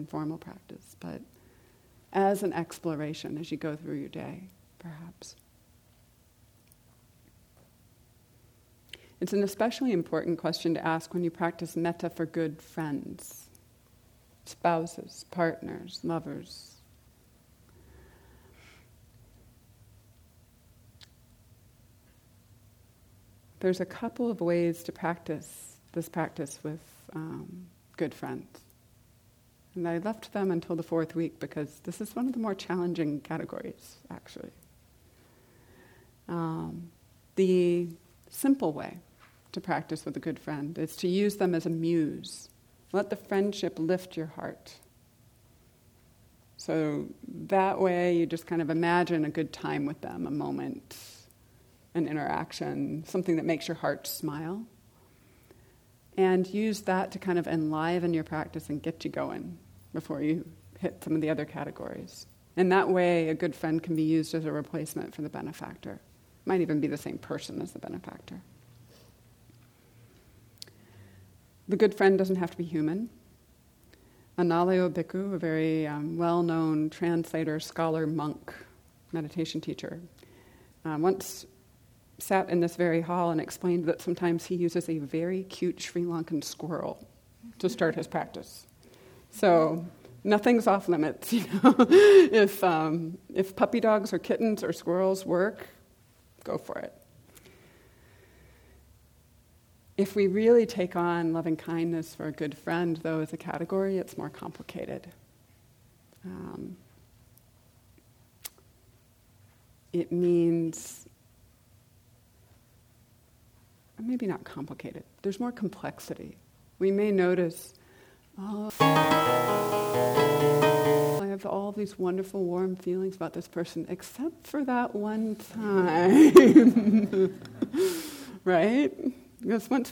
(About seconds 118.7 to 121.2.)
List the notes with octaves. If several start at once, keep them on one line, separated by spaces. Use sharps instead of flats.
D#3 C#4 C#5
D#4 D#5
D#3
E4 E5
B2
G#3
G#3
B2
D3 E4 E5
D3
D3 D#4 D#5
D3